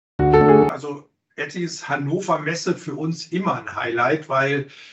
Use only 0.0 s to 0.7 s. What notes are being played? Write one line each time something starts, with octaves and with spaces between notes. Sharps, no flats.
D2 F#4
A4
D3 A3
G#4